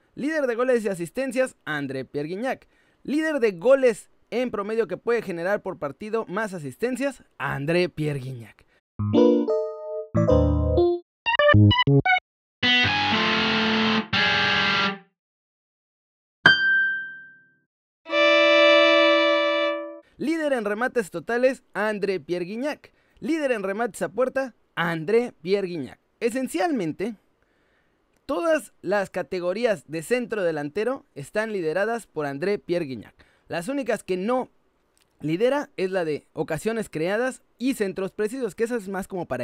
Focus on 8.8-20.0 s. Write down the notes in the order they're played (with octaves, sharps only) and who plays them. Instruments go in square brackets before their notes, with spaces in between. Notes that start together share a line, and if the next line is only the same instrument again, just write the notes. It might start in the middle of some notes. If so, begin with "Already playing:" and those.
[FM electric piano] G#2
A#3 D4 F4 A#4 B4
A4 D#5
A2 E3 D5
D#2 A2 D4 B4 C5 D#5
F4
[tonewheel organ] A#5
D5
G#2
B5
C#3
F#5
[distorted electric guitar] B3
G2 G#5
A3 F4
G3 G#4
[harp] G6
[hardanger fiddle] E4 D5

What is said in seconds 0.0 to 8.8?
Líder de goles y asistencias, André Pierre Guignac. Líder de goles en promedio que puede generar por partido más asistencias, André Pierre Guignac.